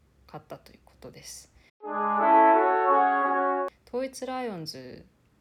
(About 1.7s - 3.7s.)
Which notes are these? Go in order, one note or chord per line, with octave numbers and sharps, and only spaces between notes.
G#3 D4 G#4
C#4 E4 A4
F#4 A4 C#5
C#4 G#4 C#5 F#5
C#4 F#4 C#5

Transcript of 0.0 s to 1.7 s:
勝ったということです。